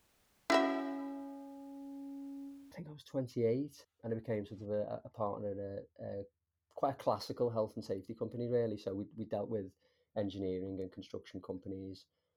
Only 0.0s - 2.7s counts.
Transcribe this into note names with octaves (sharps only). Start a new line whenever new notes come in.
C#4 E4 F#4 E5